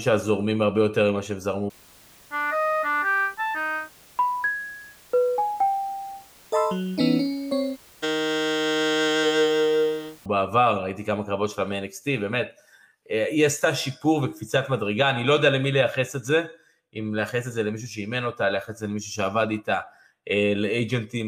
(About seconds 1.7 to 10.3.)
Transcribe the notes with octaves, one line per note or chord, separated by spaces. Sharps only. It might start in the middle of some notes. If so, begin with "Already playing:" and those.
D4
D#5
D4
G4
A5
D#4
B5
G#6
B4
G#5
G5
A4 D#5 A5 B5 C6 E6
F#3
E3 B3 C#4 D#4
C#4
C4 C#5
D#3
A#4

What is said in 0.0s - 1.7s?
שלה זורמים הרבה יותר ממה שהם זרמו